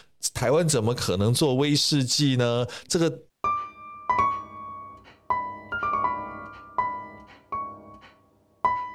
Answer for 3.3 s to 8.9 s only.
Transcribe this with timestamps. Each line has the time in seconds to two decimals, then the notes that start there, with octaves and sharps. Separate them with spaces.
3.44 D6
4.10 B5
4.19 C#6
5.30 B5
5.72 F6
5.83 D6
5.93 C#6
6.04 B5
6.78 B5
7.52 C#6
8.65 B5